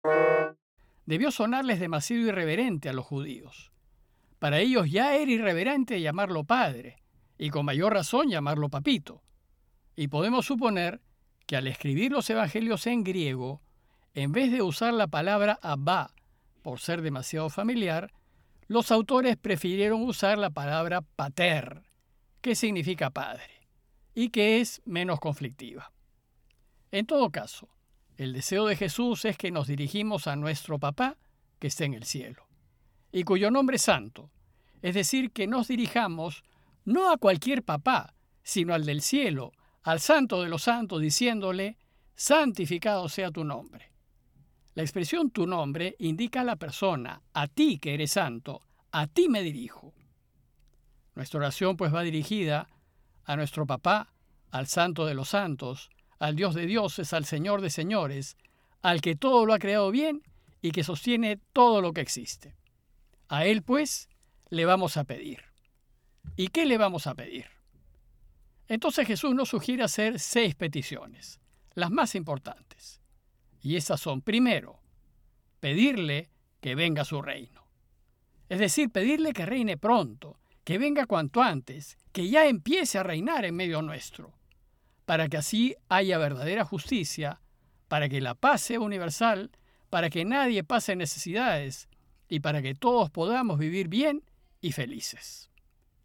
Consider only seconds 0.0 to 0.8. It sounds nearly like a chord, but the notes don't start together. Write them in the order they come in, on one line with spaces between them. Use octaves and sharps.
D#3 F#4 E3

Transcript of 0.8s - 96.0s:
debió sonarles demasiado irreverente a los judíos. Para ellos ya era irreverente llamarlo padre, y con mayor razón llamarlo papito. Y podemos suponer que al escribir los evangelios en griego, en vez de usar la palabra abba por ser demasiado familiar, los autores prefirieron usar la palabra pater, que significa padre, y que es menos conflictiva. En todo caso, el deseo de Jesús es que nos dirigimos a nuestro papá que está en el cielo, y cuyo nombre es santo, es decir, que nos dirijamos no a cualquier papá, sino al del cielo, al santo de los santos, diciéndole, santificado sea tu nombre. La expresión tu nombre indica a la persona, a ti que eres santo, a ti me dirijo. Nuestra oración pues va dirigida a nuestro papá, al santo de los santos, al Dios de dioses, al Señor de señores, al que todo lo ha creado bien y que sostiene todo lo que existe. A Él pues le vamos a pedir. ¿Y qué le vamos a pedir? Entonces Jesús nos sugiere hacer seis peticiones, las más importantes. Y esas son, primero, pedirle que venga su reino. Es decir, pedirle que reine pronto, que venga cuanto antes, que ya empiece a reinar en medio nuestro, para que así haya verdadera justicia, para que la paz sea universal, para que nadie pase necesidades y para que todos podamos vivir bien y felices.